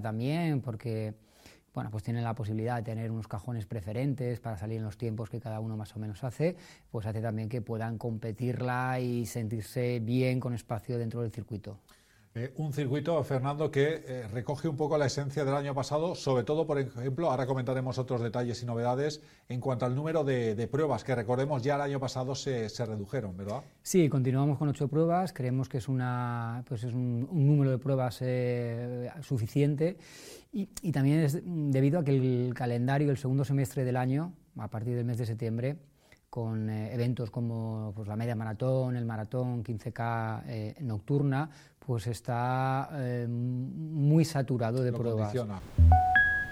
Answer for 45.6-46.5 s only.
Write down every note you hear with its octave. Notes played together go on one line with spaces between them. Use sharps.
E2
F#5
G#6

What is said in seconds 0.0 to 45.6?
también, porque bueno, pues tienen la posibilidad de tener unos cajones preferentes para salir en los tiempos que cada uno más o menos hace, pues hace también que puedan competirla y sentirse bien con espacio dentro del circuito. Eh, un circuito, Fernando, que eh, recoge un poco la esencia del año pasado, sobre todo, por ejemplo, ahora comentaremos otros detalles y novedades en cuanto al número de, pruebas, que recordemos ya el año pasado se, redujeron, ¿verdad? Sí, continuamos con ocho pruebas, creemos que es, una, pues es un, número de pruebas eh, suficiente y, y también es debido a que el calendario, el segundo semestre del año, a partir del mes de septiembre, con eh, eventos como pues, la media maratón, el maratón 15K eh, nocturna, pues está eh, muy saturado de pruebas.